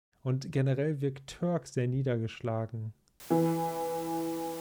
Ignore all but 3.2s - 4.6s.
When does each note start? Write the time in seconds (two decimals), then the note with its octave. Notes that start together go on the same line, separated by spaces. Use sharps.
3.30 E3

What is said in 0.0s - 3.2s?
Und generell wirkt Turk sehr niedergeschlagen.